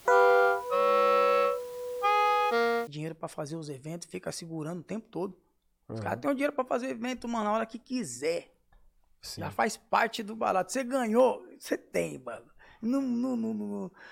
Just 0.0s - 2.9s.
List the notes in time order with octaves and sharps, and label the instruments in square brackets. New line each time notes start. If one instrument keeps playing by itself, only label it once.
[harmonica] G4 F5 [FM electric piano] B4
[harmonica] C#5 E6
G#5 D#6
A#3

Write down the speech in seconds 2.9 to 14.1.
dinheiro pra fazer os eventos, fica segurando o tempo todo. Os Uhum. caras têm o dinheiro pra fazer evento, mano, na hora que quiser. Sim. Já faz parte do barato. Você ganhou, você tem, mano. Não, não, não, não,